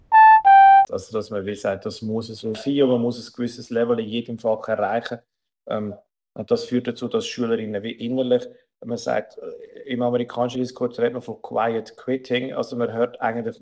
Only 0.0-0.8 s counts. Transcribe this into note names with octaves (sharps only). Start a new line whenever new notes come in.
A5
G5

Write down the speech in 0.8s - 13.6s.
Also, dass man wie sagt, das muss so sein und man muss ein gewisses Level in jedem Fach erreichen. Ähm, und das führt dazu, dass Schülerinnen wie innerlich, man sagt, äh, im amerikanischen Diskurs redet man von Quiet Quitting, also man hört eigentlich